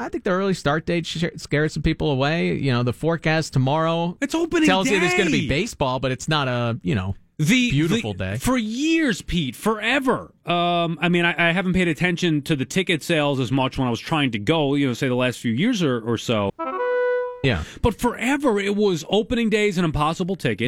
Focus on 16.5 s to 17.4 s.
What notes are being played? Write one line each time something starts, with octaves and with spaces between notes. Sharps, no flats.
E4
C4
F#4
B4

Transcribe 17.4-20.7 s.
Yeah. But forever, it was opening days an impossible ticket.